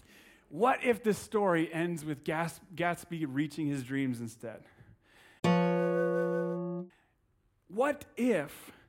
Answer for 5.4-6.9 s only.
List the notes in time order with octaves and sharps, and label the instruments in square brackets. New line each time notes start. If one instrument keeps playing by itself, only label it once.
[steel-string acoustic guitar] F3 C#5 [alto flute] B4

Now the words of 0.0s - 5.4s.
What if the story ends with Gatsby reaching his dreams instead?